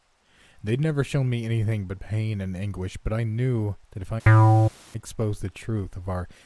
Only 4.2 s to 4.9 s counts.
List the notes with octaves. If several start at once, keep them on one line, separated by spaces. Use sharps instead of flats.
A2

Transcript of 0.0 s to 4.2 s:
They'd never shown me anything but pain and anguish, but I knew that if I